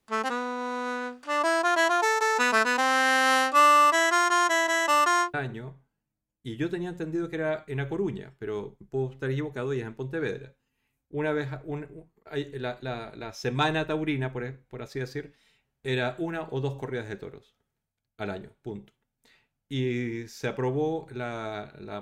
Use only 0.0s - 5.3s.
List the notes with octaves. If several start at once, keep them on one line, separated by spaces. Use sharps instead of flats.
A3
C4
B3
D4
E4
F4
E4
F4
A4
A4
B3
A3
B3
C4
D4
E4
F4
F4
E4
E4
D4
F4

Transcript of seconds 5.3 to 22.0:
año y yo tenía entendido que era en A Coruña, pero puedo estar equivocado y es en Pontevedra una vez, la, semana taurina, por, así decir, era una o dos corridas de toros al año, punto. Y se aprobó la,